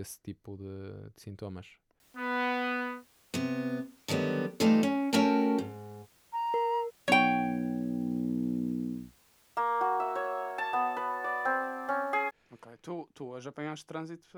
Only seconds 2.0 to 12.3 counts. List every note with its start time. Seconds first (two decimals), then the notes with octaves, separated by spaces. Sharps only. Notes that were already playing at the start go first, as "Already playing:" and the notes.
2.16 B3
3.34 C3 B3
4.08 D3 D#3 F#3 G3 B3
4.60 E3 G3 A3 D#4 F4 A4
4.83 C#4
5.13 A3 C#4 F#4 A#4 G5 A5
5.58 G#2
6.33 A#5
6.54 A#4
7.08 B1 C#5 G5
9.57 A#3
9.81 F#4
10.00 E5
10.15 C#5
10.58 A5
10.73 B3
10.97 B4
11.24 D5
11.45 C4
11.89 C#4
12.13 G#4